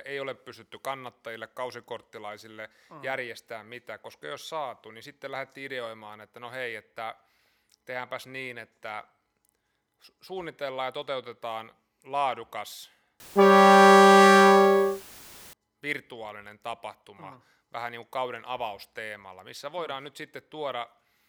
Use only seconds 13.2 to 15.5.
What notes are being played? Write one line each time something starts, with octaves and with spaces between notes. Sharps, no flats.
G3 G4 C#5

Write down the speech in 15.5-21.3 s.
virtuaalinen tapahtuma, mm vähän niin kuin kauden avausteemalla, missä voidaan nyt sitten tuoda